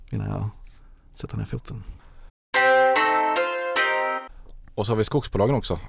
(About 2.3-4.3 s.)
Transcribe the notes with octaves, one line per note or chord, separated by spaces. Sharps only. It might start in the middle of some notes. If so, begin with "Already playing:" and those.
C4 G4 C5 G5
A3 C4 D#4 A4
F4 C5 F5
C4 G4 A#4 D#5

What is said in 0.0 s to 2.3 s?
innan jag sätter ner foten.